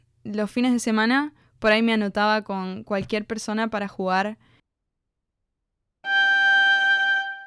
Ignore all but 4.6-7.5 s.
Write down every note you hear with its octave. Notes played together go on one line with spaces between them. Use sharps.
G5